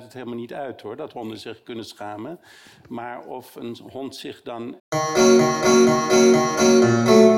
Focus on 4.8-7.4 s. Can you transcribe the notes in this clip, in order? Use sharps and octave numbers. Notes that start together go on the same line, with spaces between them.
D#3
F#3 A#3 C#4
D#3
F#3 A#3 C#4
D#3
F#3 A#3 C#4
D#3
F#3 A#3 C#4
A#2
F#3 A3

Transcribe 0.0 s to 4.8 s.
het helemaal niet uit hoor, dat honden zich kunnen schamen. Maar of een hond zich dan